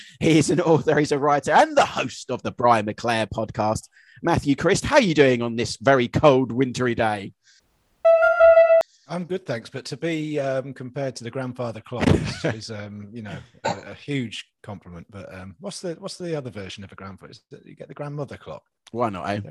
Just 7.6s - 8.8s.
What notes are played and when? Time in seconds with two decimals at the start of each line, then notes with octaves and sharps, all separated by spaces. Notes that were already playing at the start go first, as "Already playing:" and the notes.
8.05 E5
8.22 F5
8.39 E5
8.56 E5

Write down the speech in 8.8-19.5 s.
I'm good, thanks. But to be um, compared to the grandfather clock is, is um, you know, a, a, huge compliment. But um, what's the what's the other version of a grandfather? Is you get the grandmother clock? Why not? Eh?